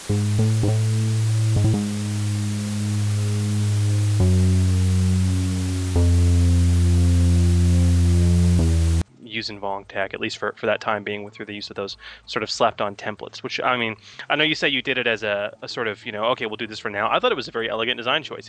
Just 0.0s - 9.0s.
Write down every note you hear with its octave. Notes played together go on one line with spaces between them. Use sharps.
G#2
A2
G#2
A2
G#2
A2
G#2
F#2
F2
E2